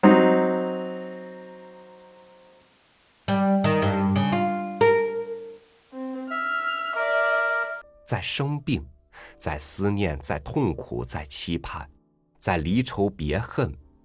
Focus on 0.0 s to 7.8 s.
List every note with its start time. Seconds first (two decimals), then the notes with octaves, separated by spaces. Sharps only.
0.03 F#3 C4 D#4
3.28 G3
3.64 D#3
3.82 G2
4.16 C#3
4.32 F4
4.81 A#4
5.93 C4
6.31 E5 F6
6.96 A#4 D5 E5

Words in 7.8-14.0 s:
在生病，在思念，在痛苦，在期盼，在离愁别恨，